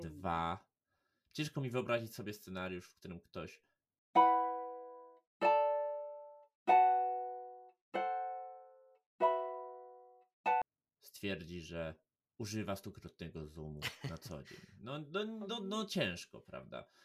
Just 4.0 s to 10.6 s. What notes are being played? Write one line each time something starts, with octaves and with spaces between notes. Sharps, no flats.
E4 B4 F#5 B5
A4 D5 A5
F#4 B4 F#5 A5
A4 C5 F#5
F#4 B4 E5 B5
B4 F#5 A5